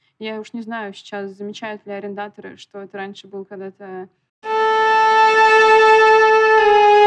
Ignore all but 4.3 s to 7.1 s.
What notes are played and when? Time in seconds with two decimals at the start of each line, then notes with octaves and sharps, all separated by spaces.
4.48 A4
6.58 G#4